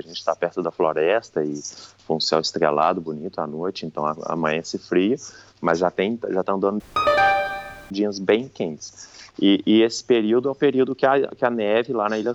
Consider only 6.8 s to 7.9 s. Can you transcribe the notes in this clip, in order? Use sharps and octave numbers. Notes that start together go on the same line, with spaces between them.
D#6
D5
G5